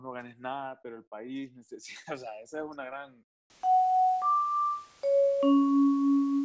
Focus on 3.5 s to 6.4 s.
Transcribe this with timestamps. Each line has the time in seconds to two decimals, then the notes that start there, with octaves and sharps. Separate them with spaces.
3.63 F#5
4.22 D6
5.03 C#5
5.43 C#4